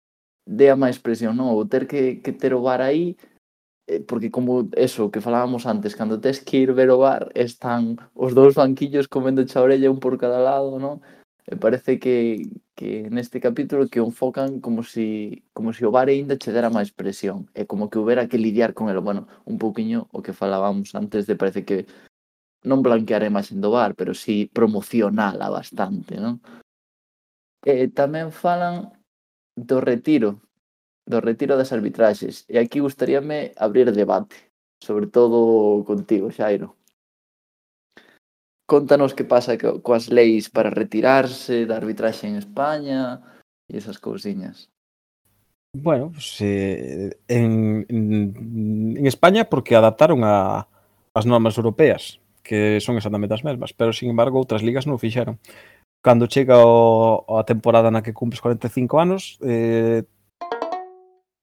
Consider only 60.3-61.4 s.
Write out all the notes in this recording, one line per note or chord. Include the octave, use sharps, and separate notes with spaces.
F4
A#3
E4
F#4